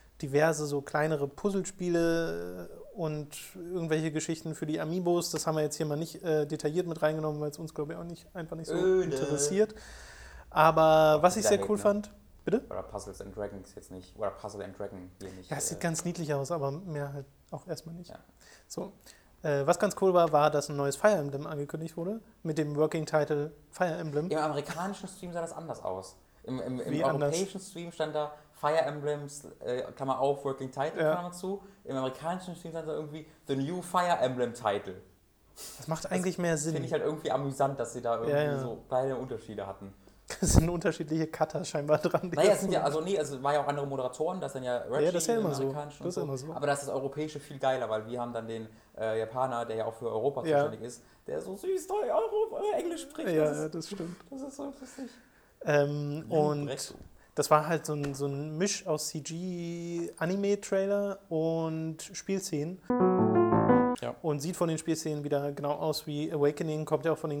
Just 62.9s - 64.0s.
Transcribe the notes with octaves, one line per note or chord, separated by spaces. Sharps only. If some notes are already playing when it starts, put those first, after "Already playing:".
Already playing: B3
F#3
A2
F4
A1
B3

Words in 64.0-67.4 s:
Ja. Und sieht von den Spielszenen wieder genau aus wie Awakening, kommt ja auch von den